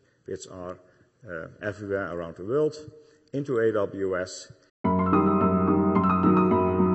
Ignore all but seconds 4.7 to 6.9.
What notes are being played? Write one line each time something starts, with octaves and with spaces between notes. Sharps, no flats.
F#2 B5
C6
E6
D#3 G3 D#6
E6
F#2 E6
D#3 G3 D#6
F#2 C6
E6
D#6
D#3 F#3 E6
D#6
F#2 B5
F#3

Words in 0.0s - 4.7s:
which are uh, everywhere around the world, into AWS,